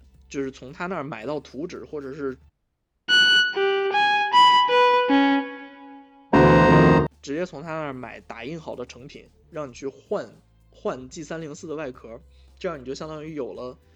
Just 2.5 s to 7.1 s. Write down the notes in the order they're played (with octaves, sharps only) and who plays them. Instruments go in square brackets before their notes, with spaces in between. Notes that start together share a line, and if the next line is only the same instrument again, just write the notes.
[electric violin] F#6
G4
G#5
B5
B4
C#4
[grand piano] D2 B2 [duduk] E3 [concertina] C5 A#5
[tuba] F2 [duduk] D#3